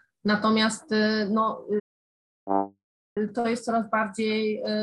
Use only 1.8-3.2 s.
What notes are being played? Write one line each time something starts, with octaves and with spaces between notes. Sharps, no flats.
G2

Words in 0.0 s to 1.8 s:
natomiast no,